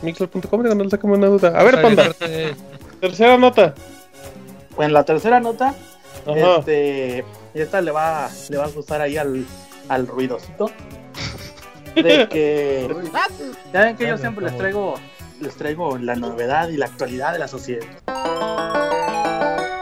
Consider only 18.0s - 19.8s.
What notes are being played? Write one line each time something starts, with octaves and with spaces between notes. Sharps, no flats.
C4
A#5
E3 B5
C6
A3
C6
E3 C#6
C#6
D4
C#6
E3 A#5
A5
A3
G#5
E3 G5
D4
F#4 F#5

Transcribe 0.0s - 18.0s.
Mixler.com, diagonal, sácame una duda. A ver, panda, tercera nota. Pues en la tercera nota, Ajá. este, y esta le va, le va a gustar ahí al, al ruidosito. De que ya ven que yo siempre les traigo, les traigo la novedad y la actualidad de la socie-